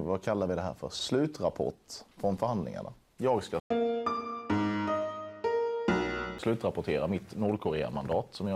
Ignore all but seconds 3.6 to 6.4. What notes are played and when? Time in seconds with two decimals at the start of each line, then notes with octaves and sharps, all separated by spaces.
3.70 A#3
4.06 D6
4.50 G#2
4.87 D#5
5.44 A#4
5.88 B1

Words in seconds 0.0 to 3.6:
vad kallar vi det här för? Slutrapport från förhandlingarna. Jag ska